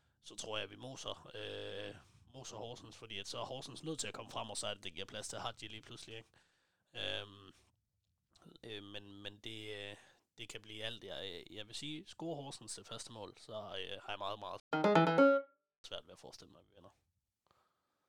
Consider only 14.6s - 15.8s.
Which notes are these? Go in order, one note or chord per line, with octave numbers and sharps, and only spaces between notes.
D#3
G#3
E3
E3
C#4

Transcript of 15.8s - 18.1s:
svært ved at forestille mig, at vi vinder.